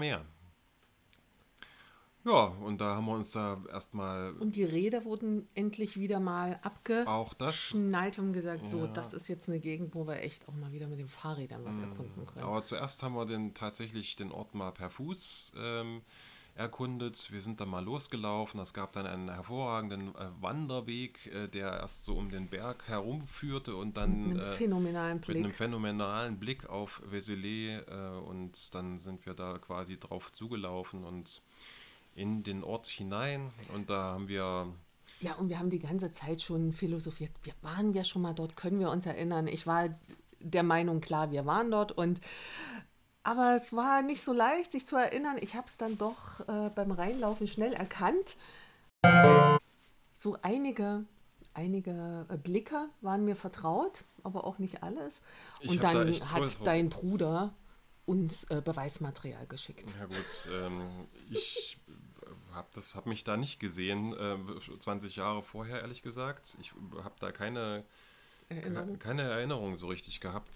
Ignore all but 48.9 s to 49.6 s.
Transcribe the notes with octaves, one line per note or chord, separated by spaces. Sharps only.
F3
D3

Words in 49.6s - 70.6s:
So einige, einige äh, Blicke waren mir vertraut, aber auch nicht alles. Und ich dann da hat dein Bruder uns äh, Beweismaterial geschickt. Ja gut, ähm, ich habe hab mich da nicht gesehen, 20 äh, Jahre vorher ehrlich gesagt. Ich habe da keine Erinnerung? Keine Erinnerung so richtig gehabt,